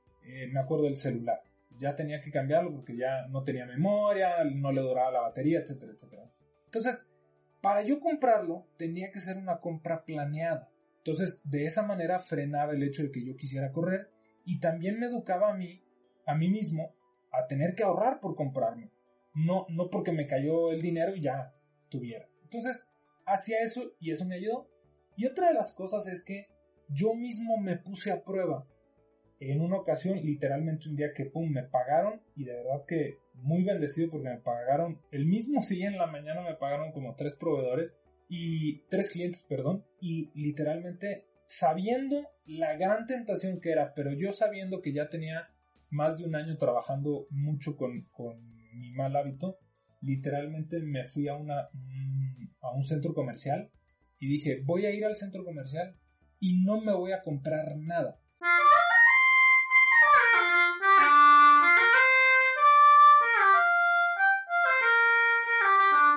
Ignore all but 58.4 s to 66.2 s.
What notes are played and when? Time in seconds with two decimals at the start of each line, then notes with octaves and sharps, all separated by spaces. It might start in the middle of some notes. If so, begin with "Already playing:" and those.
58.43 F4
58.59 D5
58.75 F5
58.91 A#5
59.07 C6
59.70 C6
59.81 C6
59.92 A#5
60.03 D5
60.19 A#4
60.35 F4
60.51 F4
60.82 G4
60.98 D4
61.62 F4
61.78 A#4
61.94 C5
62.57 D5
63.22 A#4
63.38 G4
63.54 F5
64.18 G5
64.50 F5
64.65 C5
64.82 A#4
65.45 A#4
65.61 G4
65.77 G4
65.93 D4